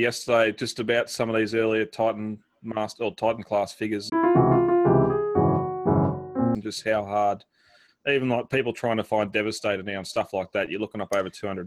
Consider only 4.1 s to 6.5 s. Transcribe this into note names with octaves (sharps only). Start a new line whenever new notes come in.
E4
F4
C#2 C3 E3 F#4
F4
F4
C#2 C3 E3 G4
G#4
G#1 F#2 C#3 E3 F#4
G#1 F#2 C#3 E3
A#2 C4